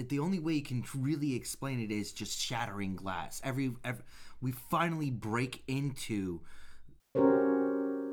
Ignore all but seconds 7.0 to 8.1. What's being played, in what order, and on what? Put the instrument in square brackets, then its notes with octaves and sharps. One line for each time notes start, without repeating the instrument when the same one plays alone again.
[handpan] C#4 F#4 G4 A#4 C5 C#5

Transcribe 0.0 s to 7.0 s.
It, the only way you can really explain it is just shattering glass. Every, every we finally break into